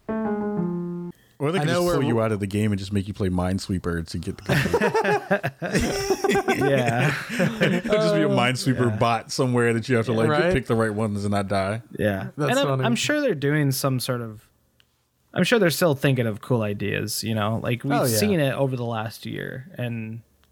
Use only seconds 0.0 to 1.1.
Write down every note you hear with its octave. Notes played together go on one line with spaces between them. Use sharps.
A3
G#3
G#3
F3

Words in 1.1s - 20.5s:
Or they can know just pull you out of the game and just make you play Minesweeper to get the Yeah, It'll just be a Minesweeper bot somewhere that you have to like Right? pick the right ones and not die. yeah. That's and I'm, funny. I'm sure they're doing some sort of. I'm sure they're still thinking of cool ideas. You know, like we've Oh, yeah. seen it over the last year, and